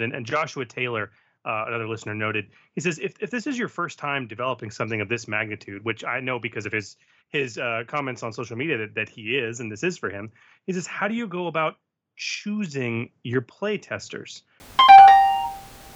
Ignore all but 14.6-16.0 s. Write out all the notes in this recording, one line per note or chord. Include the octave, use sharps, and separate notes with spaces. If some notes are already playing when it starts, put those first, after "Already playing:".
C6
G5
F#6
A#5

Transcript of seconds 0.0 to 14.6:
And, and Joshua Taylor, uh, another listener, noted he says if, if this is your first time developing something of this magnitude, which I know because of his his uh, comments on social media that, that he is, and this is for him, he says, how do you go about choosing your play testers?